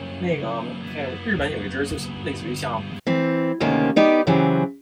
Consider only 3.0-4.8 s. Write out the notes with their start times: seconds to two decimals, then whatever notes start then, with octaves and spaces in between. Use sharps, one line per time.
3.07 E3 C4
3.60 D2 C3 D#3 A#3 C#4
3.96 B3 D#4 G4 D5
4.27 C#3 E3 F#3 C4 G4 G#4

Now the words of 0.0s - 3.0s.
那个，呃，日本有一支就类似于像